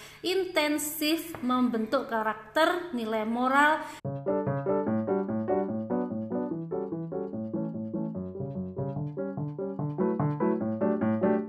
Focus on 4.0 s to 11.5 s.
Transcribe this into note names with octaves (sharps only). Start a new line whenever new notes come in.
C#3
G3 D4 A4
C#3
G3 D4 A4
A2
G3 D4 F#4
A2
G3 D4 F#4
A2
F#3 B3 D4
A2
F#3 B3 D4
E3
G3 C#4 F#4 A4
E3
G3 C#4 F#4 A4
A2
E3 A3 C#4
A2
E3 A3 C#4
F#2
G3
C#3
F#2
C#3 G3
D3
G3 C#4
D3
G3 C#4
D3
F#3 A3 E4 B4
D3
F#3 A3 E4 B4
A2
F#3 A3 D4 G4
A2
F#3 A3 D4 G4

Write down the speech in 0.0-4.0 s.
intensif membentuk karakter, nilai moral,